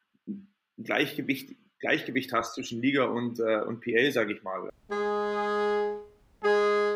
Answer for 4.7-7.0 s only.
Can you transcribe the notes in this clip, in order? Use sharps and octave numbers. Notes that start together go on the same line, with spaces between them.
G#3 G#4
G#3 G#4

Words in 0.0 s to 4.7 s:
ein Gleichgewicht, Gleichgewicht hast zwischen Liga und, äh, und PA, sage ich mal.